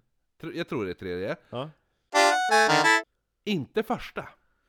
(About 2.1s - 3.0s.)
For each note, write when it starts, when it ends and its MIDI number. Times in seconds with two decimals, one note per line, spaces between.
2.15 2.31 62
2.15 2.31 65
2.15 2.31 67
2.31 2.47 78
2.51 2.64 57
2.51 2.64 80
2.69 2.81 50
2.69 2.81 51
2.84 2.96 64
2.84 2.96 69